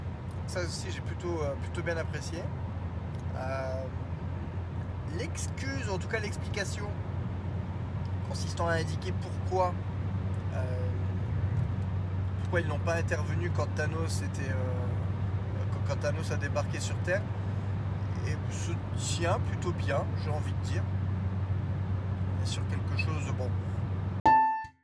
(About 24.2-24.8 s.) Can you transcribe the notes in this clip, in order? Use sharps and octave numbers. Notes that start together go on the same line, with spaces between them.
A5